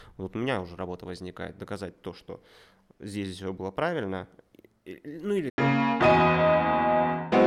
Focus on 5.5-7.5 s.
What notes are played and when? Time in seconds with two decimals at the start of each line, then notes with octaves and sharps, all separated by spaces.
5.58 C#3 A#3
6.00 F#1 E2 F#4 D#5 G#5 D#7
7.32 F#3 G#3 B3 C4 E4 F#4